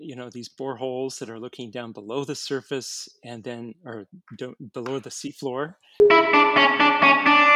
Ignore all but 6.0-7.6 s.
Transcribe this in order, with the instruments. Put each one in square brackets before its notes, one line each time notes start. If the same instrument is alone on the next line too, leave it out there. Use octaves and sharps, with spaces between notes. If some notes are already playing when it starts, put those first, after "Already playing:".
Already playing: [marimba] G#4
[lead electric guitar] E4
D4
C#4
D4
C#4
D4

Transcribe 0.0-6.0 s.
You know, these boreholes that are looking down below the surface and then, or below the seafloor,